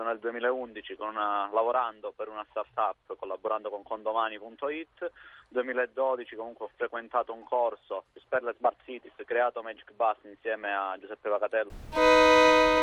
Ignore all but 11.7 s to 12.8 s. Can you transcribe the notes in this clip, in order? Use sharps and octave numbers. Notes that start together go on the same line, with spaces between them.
D#4 B4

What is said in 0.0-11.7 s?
nel 2011 una, lavorando per una startup, collaborando con condomani.it, 2012 comunque ho frequentato un corso per le Smart Cities, creato Magic Bus insieme a Giuseppe Vacatello